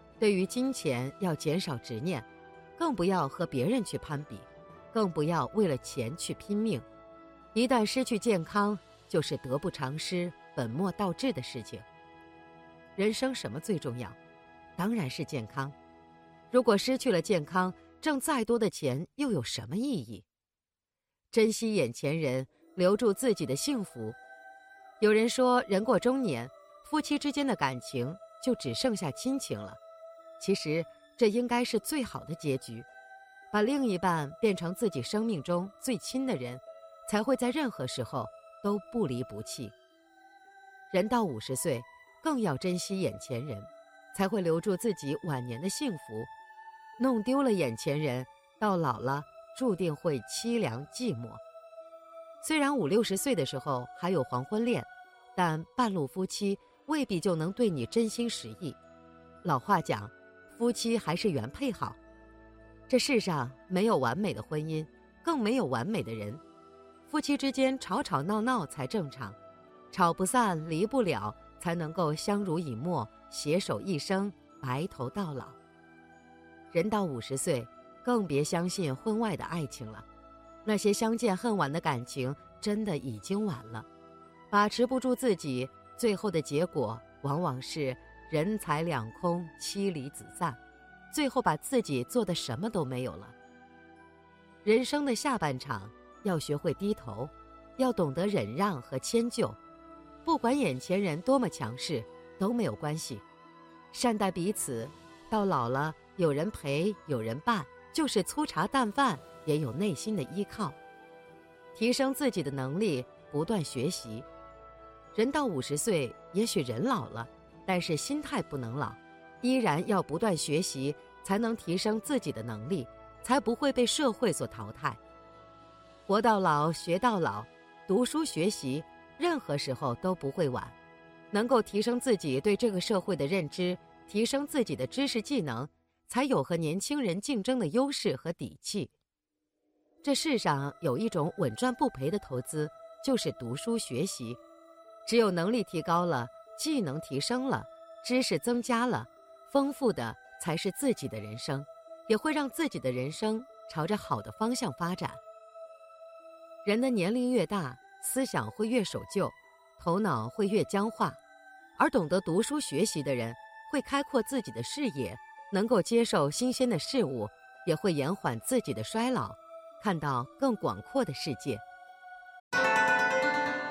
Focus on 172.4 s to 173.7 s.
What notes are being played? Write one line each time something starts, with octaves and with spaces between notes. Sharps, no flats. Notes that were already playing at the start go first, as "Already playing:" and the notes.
B2 F#3 A3 C4 B4
A4
B4
B4
B4
C5
D4
D4
B2 G3 B3 D4